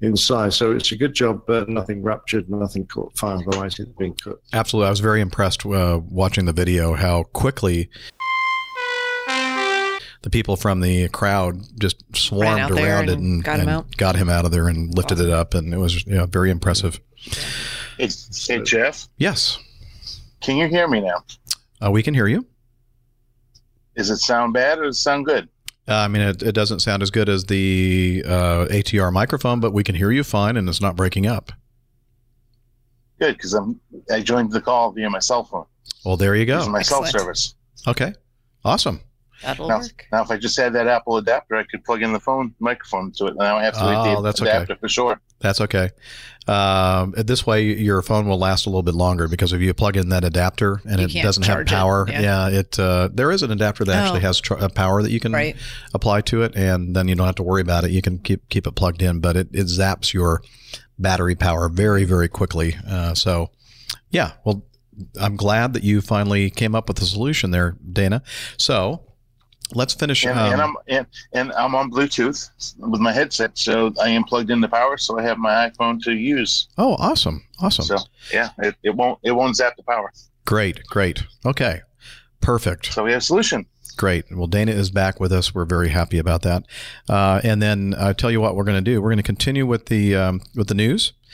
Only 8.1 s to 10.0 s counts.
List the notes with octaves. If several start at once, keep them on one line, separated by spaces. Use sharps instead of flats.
C6
B4
C4
G4